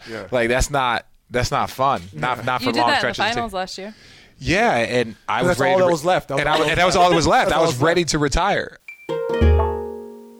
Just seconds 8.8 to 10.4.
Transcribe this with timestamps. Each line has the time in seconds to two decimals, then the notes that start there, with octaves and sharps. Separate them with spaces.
8.88 D7
9.09 A#4 C5
9.29 A#3 D#5
9.41 D#2 F#4 G#4 D5
9.59 E5 A5 C#6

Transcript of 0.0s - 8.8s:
Yeah. Like that's not that's not fun. Not not for You did long that in the stretches. of finals time. last year. Yeah, and I was That's ready all to that was left. That was and, I, all was- that and that was all that was left. I was that was ready to retire.